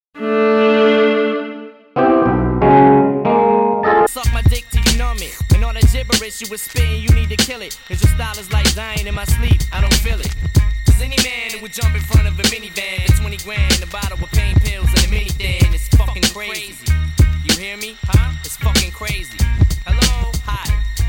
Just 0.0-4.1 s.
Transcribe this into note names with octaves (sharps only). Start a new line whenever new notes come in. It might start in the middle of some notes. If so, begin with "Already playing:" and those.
A3 D4
B3 C4 E4 G4 G5
B1
C#3 F#3 G#3 C#4
G#3 A#3
F4 G#4 A4 D#5 A5